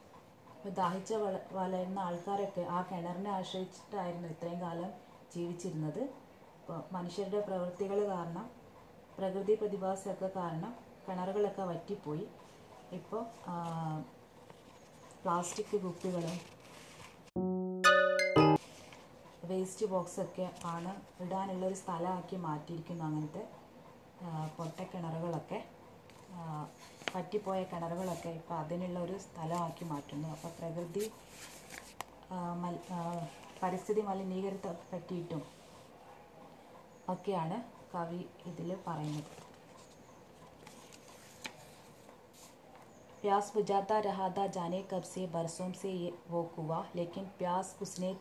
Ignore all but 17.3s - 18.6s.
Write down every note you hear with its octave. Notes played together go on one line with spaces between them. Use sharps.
F#3
C#5 D5 D#6 F#6 A6
G#6 C7
D#3 G4 G#5 A5 B5 D#6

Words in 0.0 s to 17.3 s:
അപ്പോൾ ദാഹിച്ച് വള വളരുന്ന ആൾക്കാരൊക്കെ ആ കിണറിനെ ആശ്രയിച്ചിട്ടായിരുന്നു ഇത്രയും കാലം ജീവിച്ചിരുന്നത്. ഇപ്പോൾ മനുഷ്യരുടെ പ്രവൃത്തികൾ കാരണം പ്രകൃതി പ്രതിഭാസമൊക്കെ കാരണം കിണറുകളൊക്കെ വറ്റിപ്പോയി. ഇപ്പോൾ പ്ലാസ്റ്റിക് കുപ്പികളും